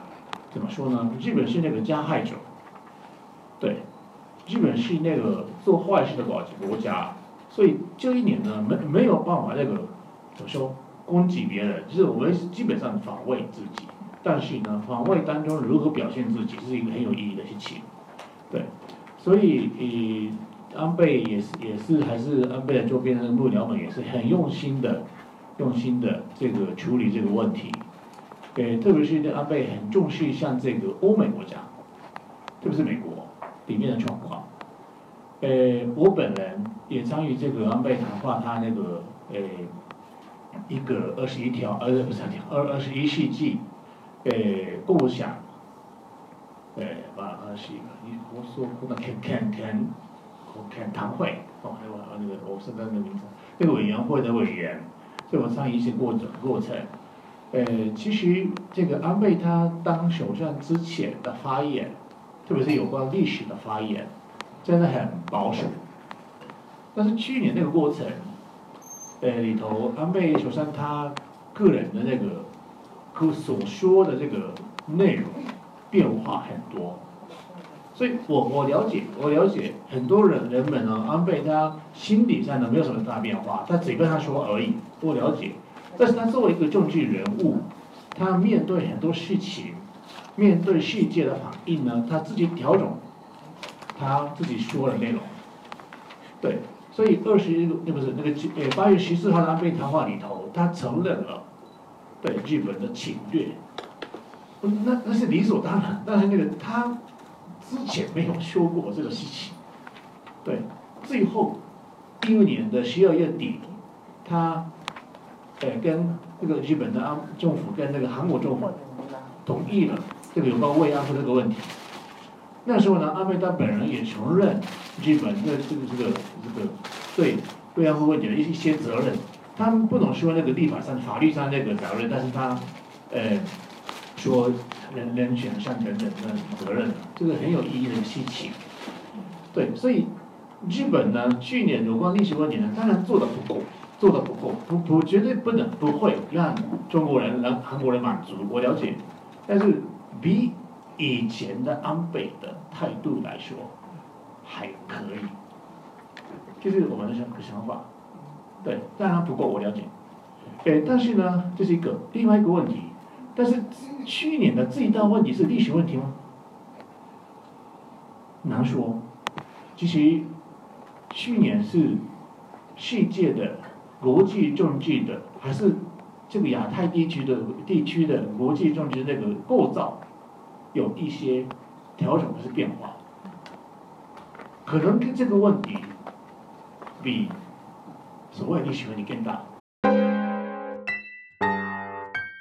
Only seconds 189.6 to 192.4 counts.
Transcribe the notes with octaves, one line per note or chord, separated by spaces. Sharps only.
G#3 C#4 B4 C5 G5
B6 E7
G2 G#4 A5 A#6
G6 C#7